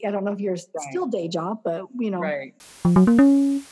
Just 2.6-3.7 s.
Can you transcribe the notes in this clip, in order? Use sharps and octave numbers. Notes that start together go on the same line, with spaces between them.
F3
F#3
A#3
C#4